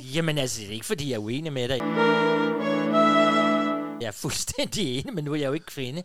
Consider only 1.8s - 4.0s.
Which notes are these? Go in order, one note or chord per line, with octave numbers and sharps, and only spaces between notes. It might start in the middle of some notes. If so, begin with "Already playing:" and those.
Already playing: E3 A3 D4
A#4
E3 A3 D4 C#5
E5